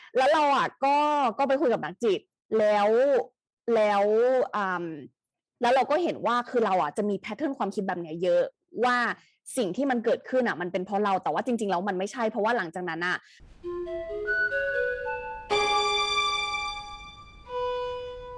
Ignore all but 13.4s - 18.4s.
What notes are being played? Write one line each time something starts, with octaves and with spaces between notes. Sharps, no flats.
F4
E5
G#4
F#6
C#5
B4
A5
G#4 D6
B4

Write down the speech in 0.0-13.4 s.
แล้วเราอะก็ก็ไปคุยกับนักจิตแล้วแล้วอ่าแล้วเราก็เห็นว่าคือเราอะจะมีแพทเทิร์นความคิดแบบเนี้ยเยอะว่าสิ่งที่มันเกิดขึ้นอะ มันเป็นเพราะเราแต่ว่าจริงๆแล้วมันไม่ใช่เพราะว่าหลังจากนั้นอะ